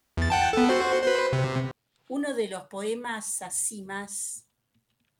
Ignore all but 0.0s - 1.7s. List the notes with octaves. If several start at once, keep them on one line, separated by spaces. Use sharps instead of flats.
E2 A6
F#5 G5 A5
B3 A4
F#4 C5
B4 C5
C3